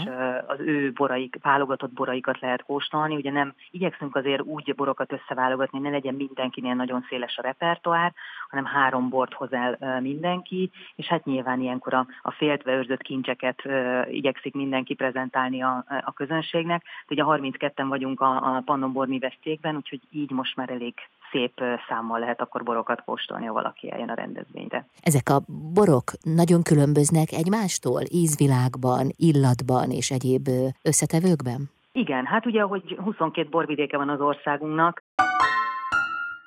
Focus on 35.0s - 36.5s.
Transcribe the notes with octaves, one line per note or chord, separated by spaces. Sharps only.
F#5 D6 F#6
C6 E6 A6 A#6
E6 F6